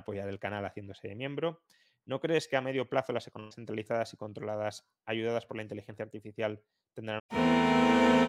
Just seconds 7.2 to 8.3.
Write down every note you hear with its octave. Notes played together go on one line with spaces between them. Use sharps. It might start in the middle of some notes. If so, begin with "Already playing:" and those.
E2 E3 A3 C4 A#4